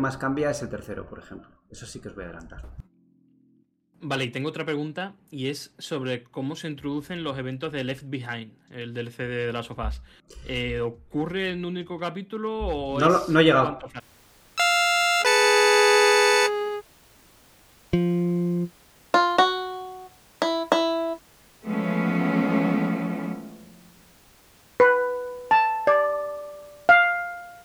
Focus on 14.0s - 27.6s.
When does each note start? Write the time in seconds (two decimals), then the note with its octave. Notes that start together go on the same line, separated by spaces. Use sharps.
14.58 F5 E6
15.25 G#4 B4 A5 C#7
17.93 F3
19.14 F4
19.38 F#4
20.42 E4
20.72 E4
21.65 E3 F3 G#3 A3 B3 C#4
24.80 B4
25.51 A5
25.87 D5
26.89 F5